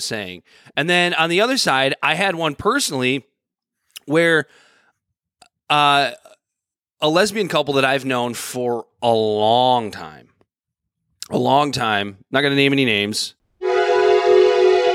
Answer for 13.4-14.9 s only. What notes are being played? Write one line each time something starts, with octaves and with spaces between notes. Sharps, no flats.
F#4 G#4 B4 F5